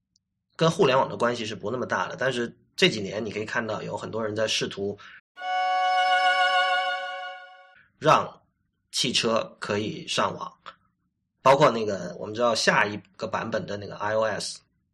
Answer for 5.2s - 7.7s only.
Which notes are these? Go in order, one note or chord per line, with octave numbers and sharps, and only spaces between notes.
C#5 F#5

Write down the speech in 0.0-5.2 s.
跟互联网的关系是不那么大的。但是这几年你可以看到有很多人在试图